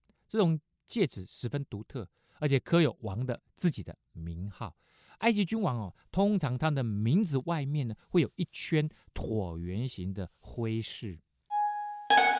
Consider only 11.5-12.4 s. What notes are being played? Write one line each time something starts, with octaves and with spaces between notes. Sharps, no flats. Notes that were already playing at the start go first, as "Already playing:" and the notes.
Already playing: G#5
G#5
F#5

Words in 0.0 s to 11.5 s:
这种戒指十分独特，而且刻有王的自己的名号。埃及君王哦，通常他的名字外面呢会有一圈椭圆形的徽饰，